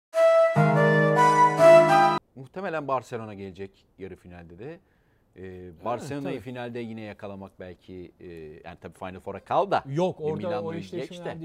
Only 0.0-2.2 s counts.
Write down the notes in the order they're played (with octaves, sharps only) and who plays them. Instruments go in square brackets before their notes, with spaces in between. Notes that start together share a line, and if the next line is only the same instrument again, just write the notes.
[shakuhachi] E5
[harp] D#3 G#3 [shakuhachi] F5
[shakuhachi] D5
[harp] F#5 [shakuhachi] B5
[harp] D4 F4 [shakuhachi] E5
[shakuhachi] G5 [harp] B5 D#6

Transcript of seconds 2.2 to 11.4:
Muhtemelen Barcelona gelecek yarı finalde de. Ee, Barcelona'yı tabii. finalde yine yakalamak belki e, yani tabii Final Four'a kal da. Yok orada o eşleşmeler de.